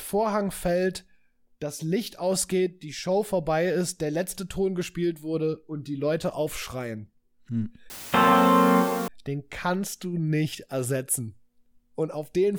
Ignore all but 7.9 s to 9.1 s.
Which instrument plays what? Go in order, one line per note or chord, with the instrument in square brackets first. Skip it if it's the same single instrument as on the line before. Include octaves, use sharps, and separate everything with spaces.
[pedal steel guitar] F#3 A#3 C4 A4 C5